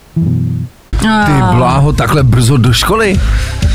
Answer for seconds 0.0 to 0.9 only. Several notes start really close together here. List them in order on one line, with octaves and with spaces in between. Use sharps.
E3 F#2 B2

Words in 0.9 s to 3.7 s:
Ty bláho, takhle brzo do školy?